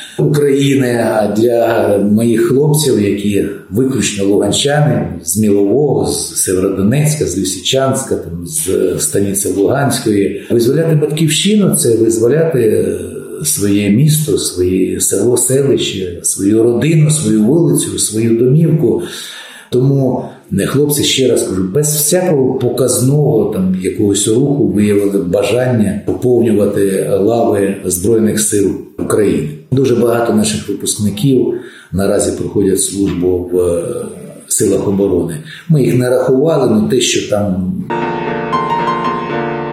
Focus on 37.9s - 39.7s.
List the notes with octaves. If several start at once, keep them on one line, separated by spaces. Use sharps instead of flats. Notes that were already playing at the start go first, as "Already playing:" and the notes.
Already playing: E2 D3 F3 A#3 A5 A#5
E2
D3 F3 A#3
E2 C6
A#5
D3 F3 A#3
C6
E2 C6
D3 F3 A#3